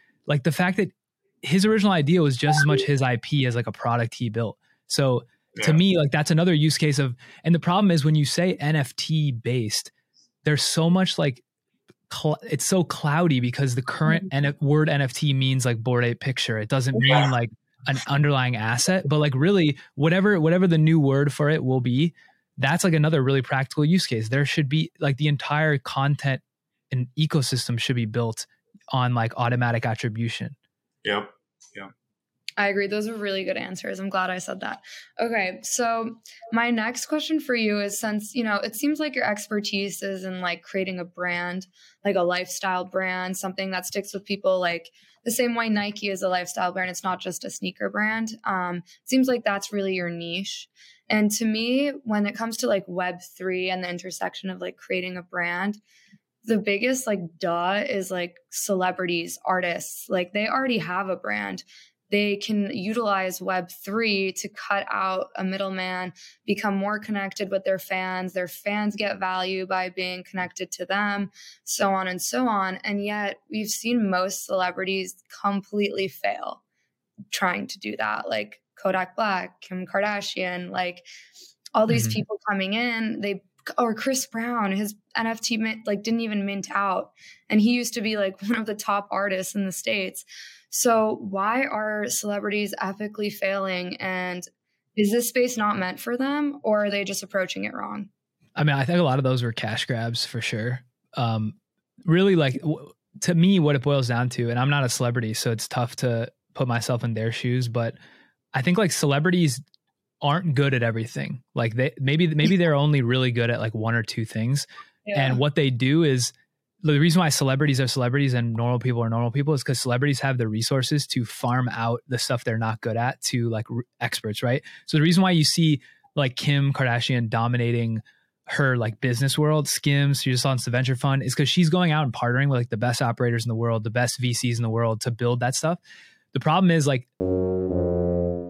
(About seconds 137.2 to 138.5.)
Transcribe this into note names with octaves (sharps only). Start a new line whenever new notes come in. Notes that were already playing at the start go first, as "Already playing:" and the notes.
Already playing: F#2
F2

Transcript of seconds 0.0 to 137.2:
like the fact that his original idea was just as much his ip as like a product he built so yeah. to me like that's another use case of and the problem is when you say nft based there's so much like cl- it's so cloudy because the current mm-hmm. N- word NFT means like Bored Ape picture. It doesn't mean like an underlying asset, but like really whatever whatever the new word for it will be, that's like another really practical use case. There should be like the entire content and ecosystem should be built on like automatic attribution. Yep. Yep. I agree. Those are really good answers. I'm glad I said that. Okay. So, my next question for you is since, you know, it seems like your expertise is in like creating a brand, like a lifestyle brand, something that sticks with people like the same way Nike is a lifestyle brand. It's not just a sneaker brand. Um, it seems like that's really your niche. And to me, when it comes to like Web3 and the intersection of like creating a brand, the biggest like duh is like celebrities, artists. Like they already have a brand they can utilize Web3 to cut out a middleman, become more connected with their fans. Their fans get value by being connected to them, so on and so on. And yet, we've seen most celebrities completely fail trying to do that, like Kodak Black, Kim Kardashian, like all these mm-hmm. people coming in, they or Chris Brown, his NFT mint, like didn't even mint out, and he used to be like one of the top artists in the states. So, why are celebrities ethically failing? And is this space not meant for them, or are they just approaching it wrong? I mean, I think a lot of those were cash grabs for sure. Um, really, like w- to me, what it boils down to, and I'm not a celebrity, so it's tough to put myself in their shoes, but I think like celebrities aren't good at everything. Like they maybe maybe they're only really good at like one or two things. Yeah. And what they do is the reason why celebrities are celebrities and normal people are normal people is because celebrities have the resources to farm out the stuff they're not good at to like r- experts, right? So the reason why you see like Kim Kardashian dominating her like business world, Skims, she just launched the venture fund, is because she's going out and partnering with like the best operators in the world, the best VCs in the world to build that stuff. The problem is like